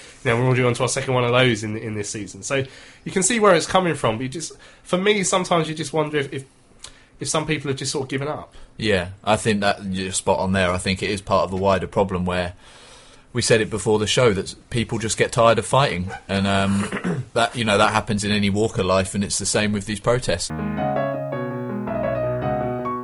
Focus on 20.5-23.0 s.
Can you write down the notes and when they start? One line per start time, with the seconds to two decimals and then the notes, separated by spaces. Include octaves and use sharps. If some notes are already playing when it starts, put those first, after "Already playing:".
Already playing: D#2
20.59 G#3
20.77 C#3 D#5 F#5
20.96 C#3 C#5 E5
21.14 C#3 D#5
21.32 B2 C#5
21.50 B2
21.69 G#3
21.87 B1 E5
21.95 D#5
22.03 B1 C#5 E5
22.15 D#5
22.23 B2
22.42 C#2 D#5 F#5
22.61 B2
22.79 B2
22.85 C#6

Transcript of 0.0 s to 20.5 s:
know, we're already on to our second one of those in in this season. So you can see where it's coming from. But you just, for me, sometimes you just wonder if, if if some people have just sort of given up. Yeah, I think that you're spot on there. I think it is part of a wider problem where we said it before the show that people just get tired of fighting, and um, that you know that happens in any walk of life, and it's the same with these protests.